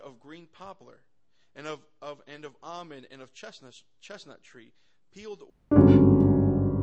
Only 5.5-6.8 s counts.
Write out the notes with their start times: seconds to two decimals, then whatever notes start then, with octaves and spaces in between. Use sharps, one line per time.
5.71 D4
5.75 G#1 G2 D3 F#3 C#4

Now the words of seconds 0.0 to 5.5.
of green poplar, and of, of and of almond and of chestnut chestnut tree, peeled